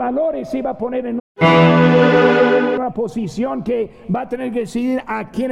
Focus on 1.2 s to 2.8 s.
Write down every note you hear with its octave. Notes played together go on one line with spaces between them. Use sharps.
E3 B3 D4 G#4 B4